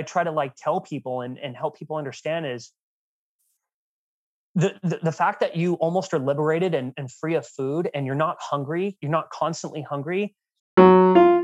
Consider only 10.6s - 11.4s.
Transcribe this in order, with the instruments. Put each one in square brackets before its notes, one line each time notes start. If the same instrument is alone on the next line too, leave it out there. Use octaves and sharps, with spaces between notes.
[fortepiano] F#3
F4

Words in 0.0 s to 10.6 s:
try to like tell people and, and help people understand is the, the, the fact that you almost are liberated and, and free of food and you're not hungry, you're not constantly hungry,